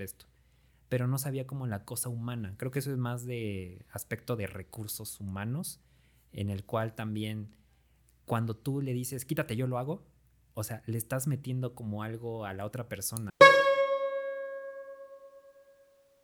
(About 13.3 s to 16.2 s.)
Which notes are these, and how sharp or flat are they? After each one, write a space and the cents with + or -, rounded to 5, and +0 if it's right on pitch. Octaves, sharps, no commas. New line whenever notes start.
C#5 -25